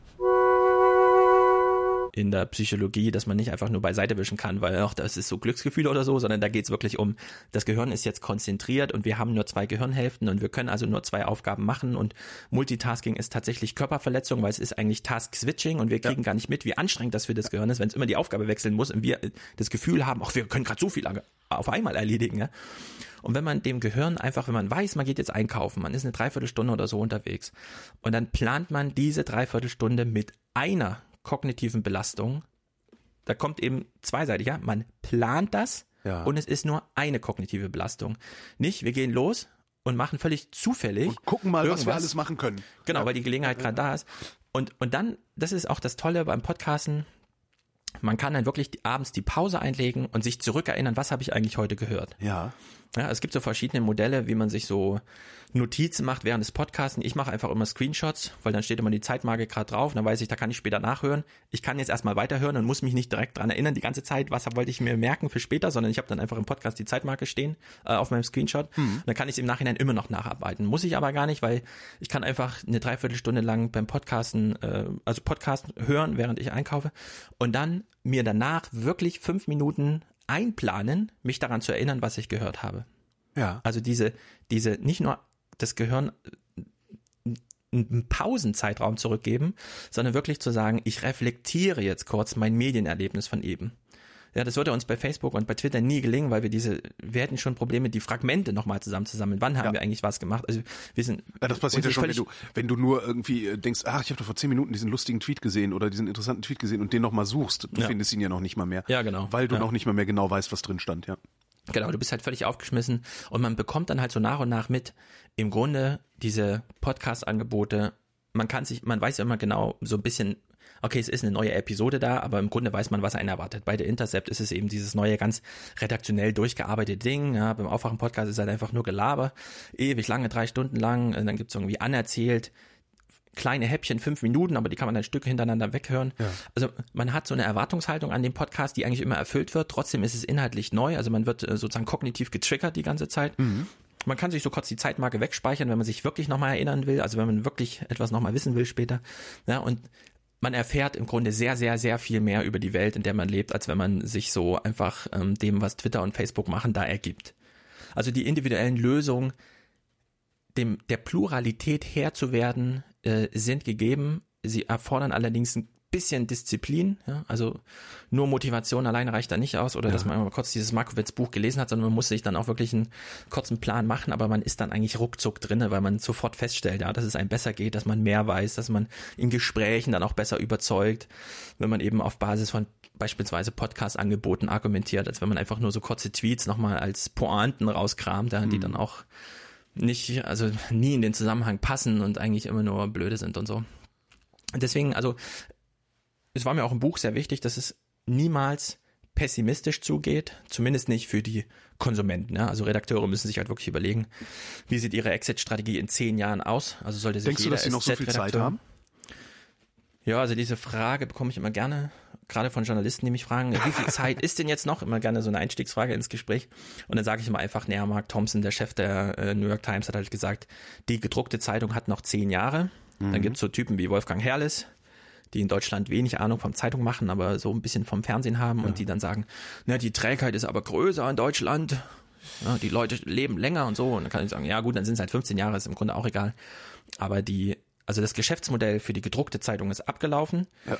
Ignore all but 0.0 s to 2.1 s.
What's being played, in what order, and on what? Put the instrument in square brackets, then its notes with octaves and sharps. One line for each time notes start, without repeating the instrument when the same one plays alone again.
[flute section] F#4 B4 B5